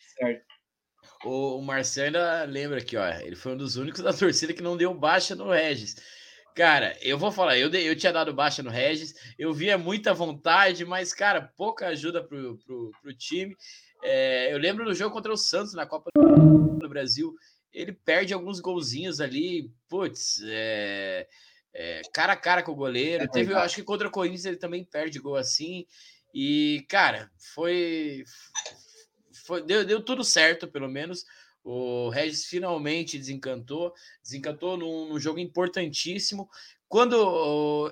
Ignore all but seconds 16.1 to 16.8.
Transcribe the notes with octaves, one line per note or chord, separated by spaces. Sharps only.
D4
E4
D4
D#3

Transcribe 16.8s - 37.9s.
do Brasil, ele perde alguns golzinhos ali, putz, é, é, cara a cara com o goleiro. É Teve, eu acho que contra o Corinthians ele também perde gol assim. E, cara, foi. foi deu, deu tudo certo, pelo menos. O Regis finalmente desencantou, desencantou num, num, jogo importantíssimo. Quando